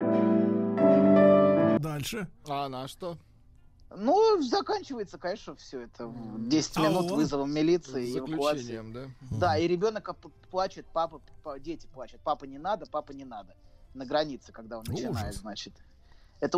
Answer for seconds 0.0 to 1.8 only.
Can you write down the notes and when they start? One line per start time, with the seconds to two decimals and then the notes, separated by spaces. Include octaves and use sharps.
0.01 A2 G3 B3 E4
0.77 G2 D3 G3 C#4 E5
1.05 E5
1.16 D5
1.55 A2 E3 G3 D4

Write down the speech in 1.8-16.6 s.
дальше? А она что? Ну, заканчивается, конечно, все это в 10 А минут он? вызовом милиции, С эвакуации. да? Да, и ребенок плачет, папа, па- дети плачут, папа не надо, папа не надо. На границе, когда он начинает, Ужас. значит. Это